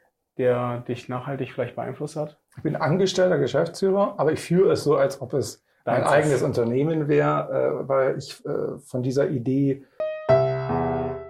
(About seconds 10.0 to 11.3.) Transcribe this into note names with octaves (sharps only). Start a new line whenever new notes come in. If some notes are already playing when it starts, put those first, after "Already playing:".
Already playing: D#5
C2 E5
E2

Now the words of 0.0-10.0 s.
der dich nachhaltig vielleicht beeinflusst hat? Ich bin angestellter Geschäftsführer, aber ich führe es so, als ob es Dein ein eigenes Unternehmen wäre, äh, weil ich äh, von dieser Idee,